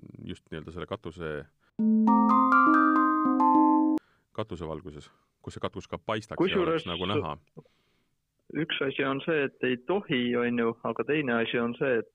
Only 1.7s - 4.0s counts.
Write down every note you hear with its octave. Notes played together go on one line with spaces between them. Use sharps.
A3
C4 A#5 D6
C6 D#6
C4
D6 F6
D#4
D#6 G6
D#4 C6 D#6
C4
A5 C6
D#4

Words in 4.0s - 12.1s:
katuse valguses? kus see katus ka paistaks Kusjuures, ja oleks nagu näha? Üks asi on see, et ei tohi, on ju, aga teine asi on see, et